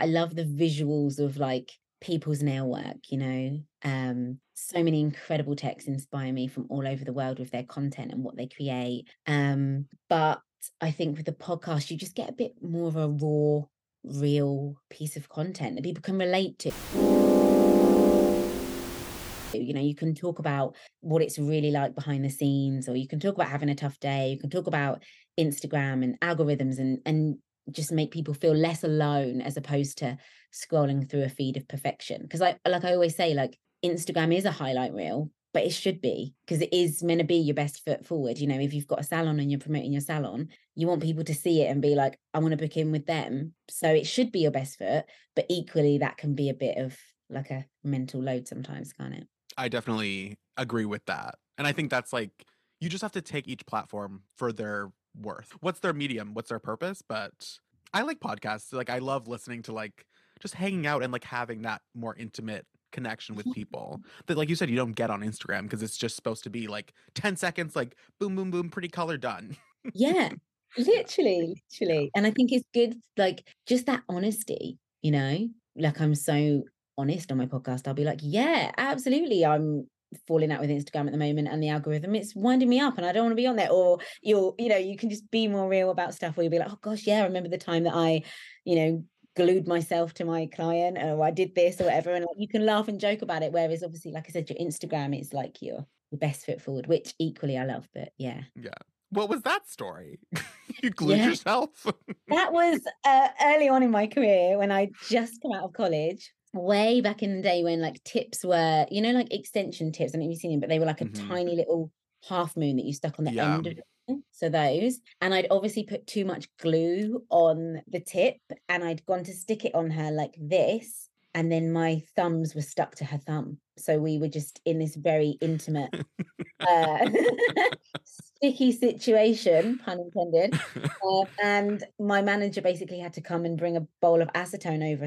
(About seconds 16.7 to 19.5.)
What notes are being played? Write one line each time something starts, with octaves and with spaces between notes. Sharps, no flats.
G3 G#3 B3 C4 D4 F4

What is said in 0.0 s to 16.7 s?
I love the visuals of like people's nail work, you know. Um so many incredible techs inspire me from all over the world with their content and what they create. Um but I think with the podcast you just get a bit more of a raw real piece of content that people can relate to.